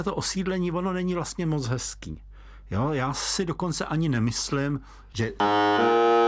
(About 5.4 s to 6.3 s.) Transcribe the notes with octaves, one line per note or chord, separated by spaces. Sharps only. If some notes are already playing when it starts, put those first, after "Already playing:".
Already playing: G#2
A#2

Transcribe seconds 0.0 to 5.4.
to osídlení, ono není vlastně moc hezký. Jo, já si dokonce ani nemyslím, že